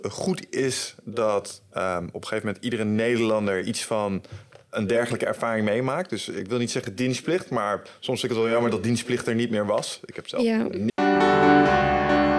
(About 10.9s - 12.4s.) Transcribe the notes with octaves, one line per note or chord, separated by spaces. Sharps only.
G3 D4 F#4
E2
F#4 A4
D3
D4 F#4
D3
C#2 D4 F#4
C#2
C#2
D4 F#4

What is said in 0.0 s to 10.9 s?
goed is dat ehm, op een gegeven moment iedere Nederlander iets van een dergelijke ervaring meemaakt? Dus ik wil niet zeggen dienstplicht, maar soms vind ik het wel jammer dat dienstplicht er niet meer was. Ik heb zelf Ja.